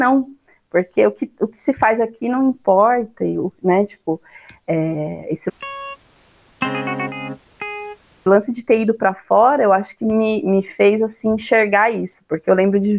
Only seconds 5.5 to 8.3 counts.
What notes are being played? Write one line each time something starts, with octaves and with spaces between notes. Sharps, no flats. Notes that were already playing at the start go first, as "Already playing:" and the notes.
C#5
C#3 G#3 C4 C5
G#4
F#4
F#4
G#4
G#4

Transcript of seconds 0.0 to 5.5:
não, porque o que, o que se faz aqui não importa, e, né, tipo, é, esse